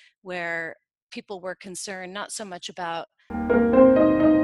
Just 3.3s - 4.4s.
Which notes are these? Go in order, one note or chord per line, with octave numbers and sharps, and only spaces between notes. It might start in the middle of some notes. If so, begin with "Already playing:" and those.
Already playing: D#2 G3 A#3 A#4
A#3 A#4
C4 C5
D#4 D#5
D#4 D#5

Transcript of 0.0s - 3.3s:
where people were concerned not so much about